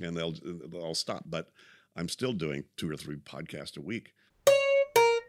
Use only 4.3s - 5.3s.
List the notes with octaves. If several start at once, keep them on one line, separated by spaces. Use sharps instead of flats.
C#5
A#4